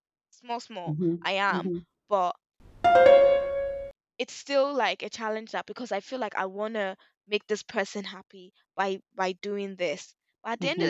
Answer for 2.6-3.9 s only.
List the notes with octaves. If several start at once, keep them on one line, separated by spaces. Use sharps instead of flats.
F5
C5
C#5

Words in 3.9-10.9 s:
it's still like a challenge that because i feel like i want to make this person happy by by doing this but at the end of Mm-hmm.